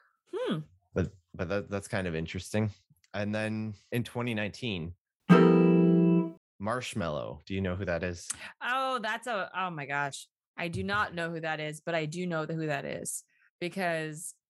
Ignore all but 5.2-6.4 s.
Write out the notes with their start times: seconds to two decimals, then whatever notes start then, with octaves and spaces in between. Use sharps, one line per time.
5.30 F3 G3 B3 E4 A4 A#4